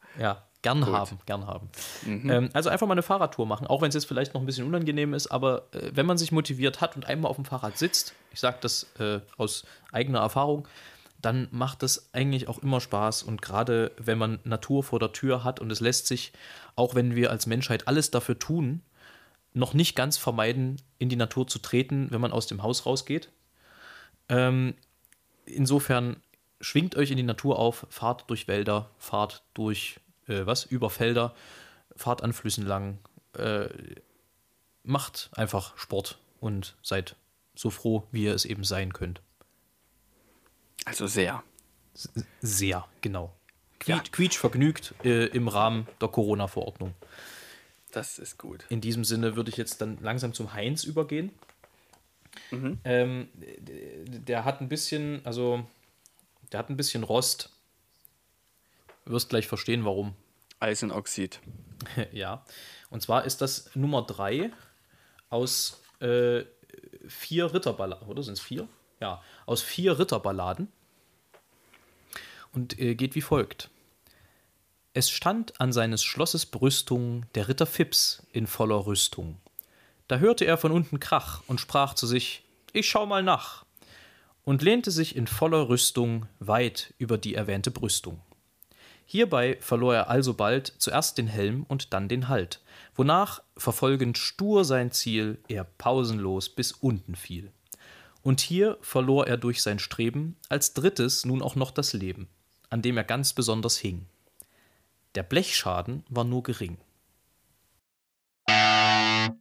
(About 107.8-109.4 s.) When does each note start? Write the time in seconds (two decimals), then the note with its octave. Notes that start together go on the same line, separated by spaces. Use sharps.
108.49 A2 F#5